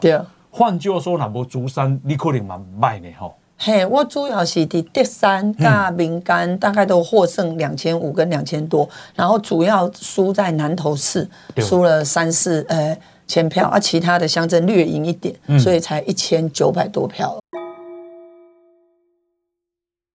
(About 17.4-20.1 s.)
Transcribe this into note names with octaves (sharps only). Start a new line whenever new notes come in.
F4 E5 G#5 D#6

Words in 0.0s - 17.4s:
对啊。换句话说，那波竹山你可能蛮卖的哈。嘿，我主要是伫第三加民间，大概都获胜两千五跟两千多，然后主要输在南投市，输了三四呃千票，啊，其他的乡镇略赢一点，所以才一千九百多票。